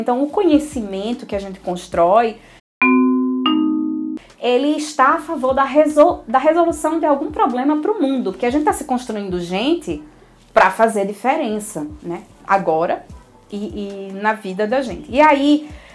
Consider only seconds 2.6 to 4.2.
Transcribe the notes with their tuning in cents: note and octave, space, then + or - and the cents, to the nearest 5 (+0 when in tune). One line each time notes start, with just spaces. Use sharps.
C4 -35 F#4 +0
A3 +0 D#4 +0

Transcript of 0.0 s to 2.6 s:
Então, o conhecimento que a gente constrói,